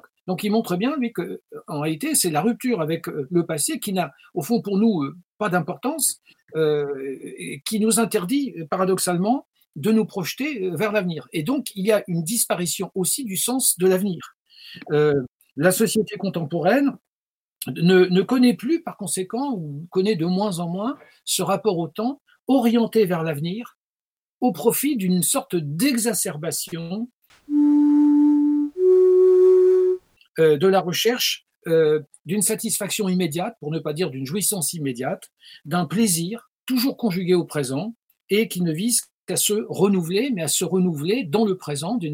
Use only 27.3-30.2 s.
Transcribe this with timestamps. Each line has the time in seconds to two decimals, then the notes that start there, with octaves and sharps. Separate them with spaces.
27.49 D4
28.77 F#4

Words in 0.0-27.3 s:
Donc il montre bien, lui, que en réalité, c'est la rupture avec le passé qui n'a, au fond, pour nous, pas d'importance, qui nous interdit, paradoxalement, de nous projeter vers l'avenir. Et donc, il y a une disparition aussi du sens de l'avenir. la société contemporaine ne, connaît plus, par conséquent, ou connaît de moins en moins ce rapport au temps orienté vers l'avenir au profit d'une sorte d'exacerbation